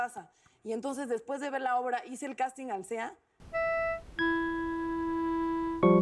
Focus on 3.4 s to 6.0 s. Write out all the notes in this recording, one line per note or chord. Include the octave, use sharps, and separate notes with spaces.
E5
E4 G#6
F3 G3 C#6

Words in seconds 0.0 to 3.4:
pasa. Y entonces después de ver la obra hice el casting al SEA